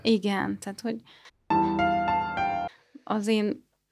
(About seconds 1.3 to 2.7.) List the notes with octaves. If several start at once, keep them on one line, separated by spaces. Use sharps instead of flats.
E2 E3 G3 A5
F5
A5
G5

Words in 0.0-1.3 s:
Igen, tehát hogy